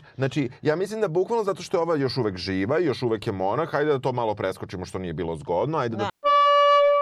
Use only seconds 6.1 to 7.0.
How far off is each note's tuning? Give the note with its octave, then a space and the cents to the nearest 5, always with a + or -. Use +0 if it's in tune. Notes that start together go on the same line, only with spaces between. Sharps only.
D5 -35